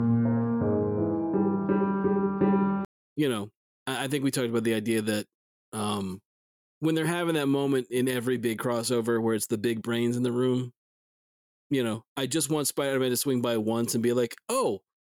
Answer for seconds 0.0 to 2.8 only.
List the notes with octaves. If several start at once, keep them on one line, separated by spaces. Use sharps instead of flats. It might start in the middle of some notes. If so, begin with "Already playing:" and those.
Already playing: A#2
A#3
G#2
E3
G3
G3
G3
G3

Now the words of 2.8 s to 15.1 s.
you know, I, I think we talked about the idea that um, when they're having that moment in every big crossover where it's the big brains in the room, you know, I just want Spider Man to swing by once and be like, oh,